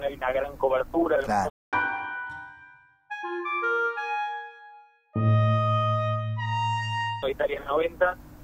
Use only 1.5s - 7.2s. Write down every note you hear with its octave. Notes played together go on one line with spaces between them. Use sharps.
G5 A#5 B5 F#6 G6 D7
G#5
F4
D6
A#4
G#5
A2 D#5
A#5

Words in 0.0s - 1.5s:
hay una gran cobertura de Claro.